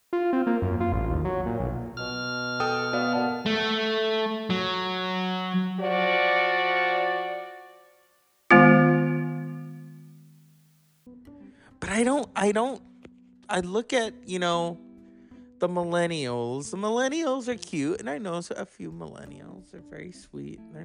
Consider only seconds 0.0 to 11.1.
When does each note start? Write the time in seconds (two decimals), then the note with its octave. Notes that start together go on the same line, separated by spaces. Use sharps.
0.13 F4
0.33 C4
0.47 A#3
0.62 F#2
0.80 F4
0.92 A1
1.10 D#2
1.25 F#3
1.46 A#2
1.60 B1
1.97 B2 F6
2.60 A4 G5 D#6
2.93 B3 F#4 D5 F5
3.13 A#4 F#5 A5
3.46 A3
4.50 F#3
5.80 F3 F#4 D5
8.51 D#3 G#3 B3 F4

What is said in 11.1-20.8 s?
But I don't I don't I look at, you know, the millennials. The millennials are cute, and I know a few millennials. They're very sweet. They're